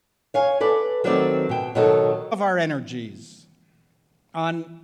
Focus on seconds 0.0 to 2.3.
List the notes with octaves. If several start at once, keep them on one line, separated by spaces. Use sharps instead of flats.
C#5 F5 G#5
A4 B4 D5
D#3 F#3 A3 B3 C4 D5
B2 G5
B2 D#3 F#3 D#4 F#4 A4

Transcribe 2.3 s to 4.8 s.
of our energies on